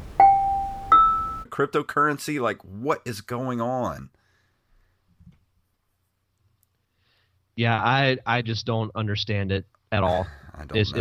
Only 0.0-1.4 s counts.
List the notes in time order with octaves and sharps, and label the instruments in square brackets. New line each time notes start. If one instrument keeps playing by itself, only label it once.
[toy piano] G5
E6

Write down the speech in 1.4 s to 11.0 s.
cryptocurrency. Like, what is going on? Yeah, I I just don't understand it at all. I don't It's know.